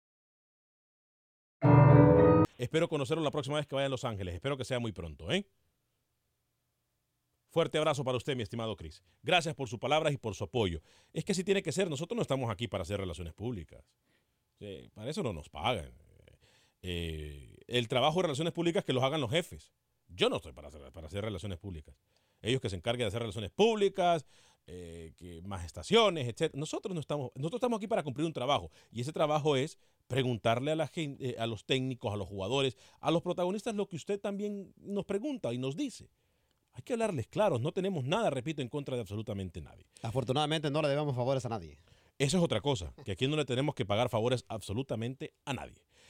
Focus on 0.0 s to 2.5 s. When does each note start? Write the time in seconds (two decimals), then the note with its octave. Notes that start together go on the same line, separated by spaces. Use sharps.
1.61 F1 E2 B2 D3 E5 C7
1.88 D4 E4 G#4 B4 C5
2.15 G#2 A3 D#4 D#5 A#6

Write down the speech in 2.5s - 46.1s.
Espero conocerlo la próxima vez que vaya a Los Ángeles. Espero que sea muy pronto, ¿eh? Fuerte abrazo para usted, mi estimado Chris. Gracias por sus palabras y por su apoyo. Es que así tiene que ser. Nosotros no estamos aquí para hacer relaciones públicas. Sí, para eso no nos pagan. Eh, el trabajo de relaciones públicas que los hagan los jefes. Yo no estoy para hacer, para hacer relaciones públicas. Ellos que se encarguen de hacer relaciones públicas, eh, que más estaciones, etc. Nosotros no estamos, nosotros estamos aquí para cumplir un trabajo. Y ese trabajo es preguntarle a la gente, eh, a los técnicos, a los jugadores, a los protagonistas lo que usted también nos pregunta y nos dice. Hay que hablarles claros, no tenemos nada, repito, en contra de absolutamente nadie. Afortunadamente no le debemos favores a nadie. Eso es otra cosa, que aquí no le tenemos que pagar favores absolutamente a nadie.